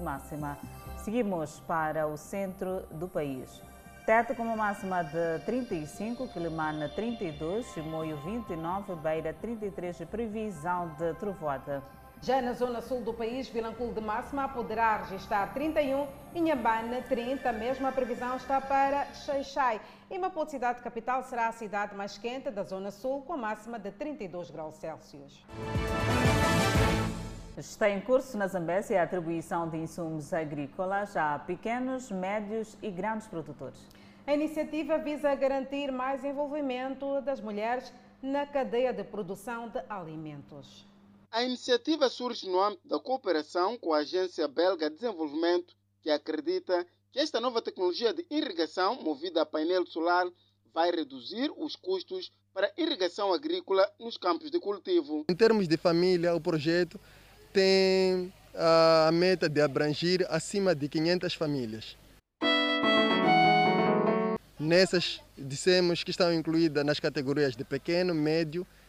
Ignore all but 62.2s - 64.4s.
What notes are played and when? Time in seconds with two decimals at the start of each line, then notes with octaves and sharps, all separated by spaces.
62.42 B3 D4 E5
62.83 A3 C#4 E5
62.97 A3 C#4
63.10 F#3 A3
63.23 E3 G#3 F#5
63.44 E3 G#3
63.65 F#3 A3
63.78 A3
63.86 G#3 B3
64.06 F#3 A3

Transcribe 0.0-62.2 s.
máxima. Seguimos para o centro do país. Tete com uma máxima de 35, Quilimana 32, Chimoio 29, Beira 33, previsão de trovoada. Já na zona sul do país, Vilanculo de Máxima poderá registrar 31, Inhambane 30, mesma previsão está para Xaixai. E Maputo, cidade capital, será a cidade mais quente da zona sul, com a máxima de 32 graus Celsius. Está em curso na Zambésia a atribuição de insumos agrícolas a pequenos, médios e grandes produtores. A iniciativa visa garantir mais envolvimento das mulheres na cadeia de produção de alimentos. A iniciativa surge no âmbito da cooperação com a Agência Belga de Desenvolvimento, que acredita que esta nova tecnologia de irrigação, movida a painel solar, vai reduzir os custos para irrigação agrícola nos campos de cultivo. Em termos de família, o projeto tem a meta de abranger acima de 500 famílias.